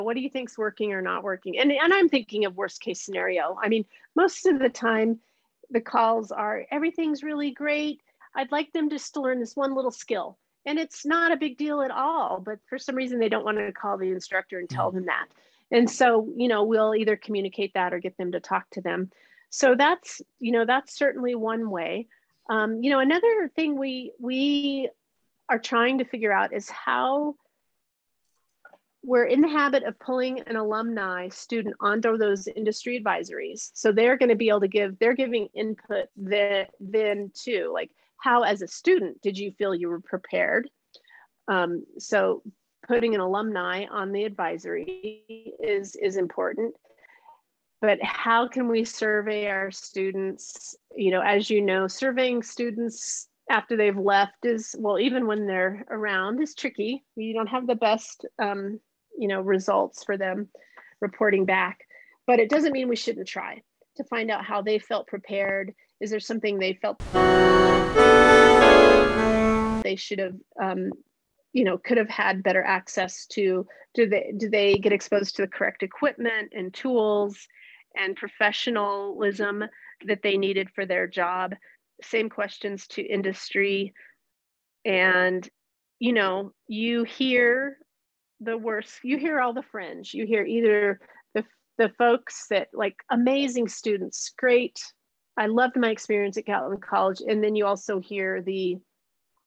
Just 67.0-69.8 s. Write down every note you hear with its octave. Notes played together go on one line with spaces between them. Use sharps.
C3 E3 F#3 F#4
D#2 B3 D4 A4
A3 B3 D4 F4 G#4 C#5
A3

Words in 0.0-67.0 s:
what do you think's working or not working? And, and I'm thinking of worst case scenario. I mean, most of the time the calls are everything's really great. I'd like them just to learn this one little skill. And it's not a big deal at all, but for some reason they don't want to call the instructor and tell mm. them that. And so, you know, we'll either communicate that or get them to talk to them. So that's, you know, that's certainly one way. Um, you know, another thing we we are trying to figure out is how we're in the habit of pulling an alumni student onto those industry advisories. So they're going to be able to give, they're giving input then, then too. Like, how as a student did you feel you were prepared? Um, so putting an alumni on the advisory is is important but how can we survey our students you know as you know surveying students after they've left is well even when they're around is tricky. You don't have the best um, you know results for them reporting back but it doesn't mean we shouldn't try to find out how they felt prepared. Is there something they felt